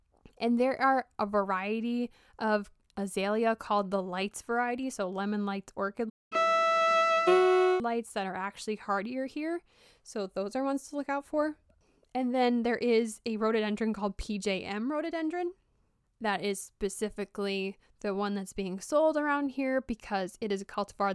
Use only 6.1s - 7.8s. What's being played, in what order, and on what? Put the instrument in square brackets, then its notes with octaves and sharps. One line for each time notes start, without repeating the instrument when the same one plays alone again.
[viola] E5
[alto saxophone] F#4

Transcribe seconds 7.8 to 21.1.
lights that are actually hardier here. So those are ones to look out for. And then there is a rhododendron called PJM rhododendron. That is specifically the one that's being sold around here because it is a cultivar